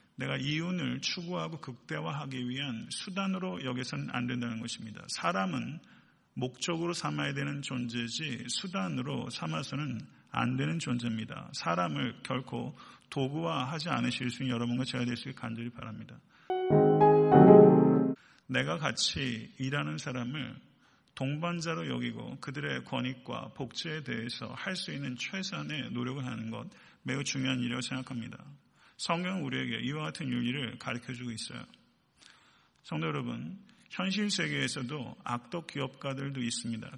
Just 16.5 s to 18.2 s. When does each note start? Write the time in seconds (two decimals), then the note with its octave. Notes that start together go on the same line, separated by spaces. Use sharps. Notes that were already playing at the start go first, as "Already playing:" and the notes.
Already playing: F#4 F#5
16.70 D#3 G#3 C4
17.00 G#4 G#5
17.32 C3 D#3 F#3 A3 C4 F#4 F#5
17.47 G#3 G#4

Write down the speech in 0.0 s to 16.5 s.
내가 이윤을 추구하고 극대화하기 위한 수단으로 여기서는 안 된다는 것입니다. 사람은 목적으로 삼아야 되는 존재지 수단으로 삼아서는 안 되는 존재입니다. 사람을 결코 도구화하지 않으실 수 있는 여러분과 제가 있게 간절히 바랍니다.